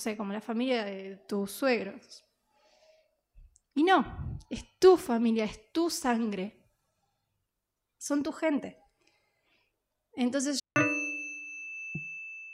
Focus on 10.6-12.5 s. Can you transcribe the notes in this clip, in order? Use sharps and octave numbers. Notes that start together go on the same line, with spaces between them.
D4 D#4 B4 E7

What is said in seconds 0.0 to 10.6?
sé, como la familia de tus suegros. Y no, es tu familia, es tu sangre. Son tu gente. Entonces